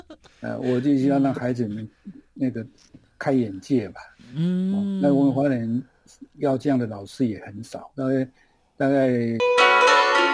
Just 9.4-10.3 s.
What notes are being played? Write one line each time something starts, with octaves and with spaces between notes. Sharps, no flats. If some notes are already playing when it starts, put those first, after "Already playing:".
Already playing: B4
A3 C#4 F#4
B4
D4 F#4 A4 C#5
C#4 F4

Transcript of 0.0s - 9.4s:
呃，我就要让孩子们那个开眼界吧。嗯，那我们花莲。要这样的老师也很少，大概大概